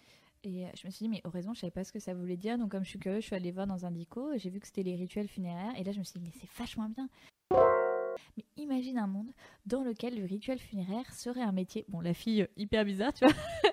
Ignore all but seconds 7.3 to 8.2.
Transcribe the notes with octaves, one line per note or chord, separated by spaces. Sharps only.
F#4 A#4 C5 E5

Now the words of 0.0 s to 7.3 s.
Et euh, je me suis dit, mais oraison, je savais pas ce que ça voulait dire. Donc, comme je suis curieuse, je suis allée voir dans un dico. J'ai vu que c'était les rituels funéraires. Et là, je me suis dit, mais c'est vachement bien.